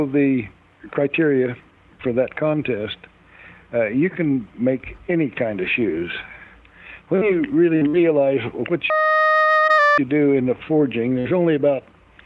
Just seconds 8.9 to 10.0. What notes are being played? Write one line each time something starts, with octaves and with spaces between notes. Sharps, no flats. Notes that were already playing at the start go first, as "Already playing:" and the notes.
Already playing: D#5
D#5
D5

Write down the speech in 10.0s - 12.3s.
you do in the forging, there's only about